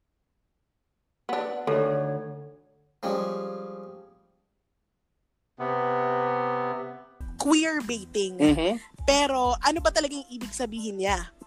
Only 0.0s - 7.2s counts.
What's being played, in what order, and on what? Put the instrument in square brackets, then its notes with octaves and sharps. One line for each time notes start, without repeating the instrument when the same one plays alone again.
[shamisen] B3 D4
[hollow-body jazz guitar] D2 [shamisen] D#3 [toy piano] A4 [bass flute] C#5
[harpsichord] F3 G3 G#3 C#4
[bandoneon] C3 B3